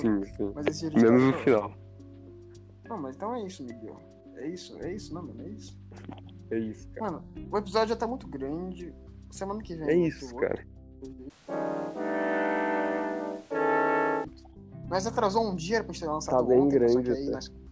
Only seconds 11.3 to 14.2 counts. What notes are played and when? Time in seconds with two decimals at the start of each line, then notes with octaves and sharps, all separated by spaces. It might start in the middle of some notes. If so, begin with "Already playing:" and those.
11.48 D#3 F3 G3 G#3 C#4
11.95 G3 A3 B3 D4 D#4
13.51 E2 D#3 C#4 A4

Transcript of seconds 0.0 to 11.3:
Sim, sim. Mas esse Menos o final. Não, mas então é isso, Miguel. É isso, é isso, não, mano, é isso. É isso, cara. Mano, o episódio já tá muito grande. Semana que vem. É isso, cara.